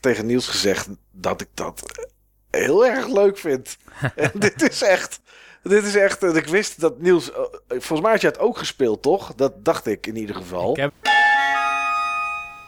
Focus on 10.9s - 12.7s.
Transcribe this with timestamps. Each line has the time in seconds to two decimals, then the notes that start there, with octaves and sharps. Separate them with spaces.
11.05 A4 F5 G#5
11.36 C#4
11.55 D#6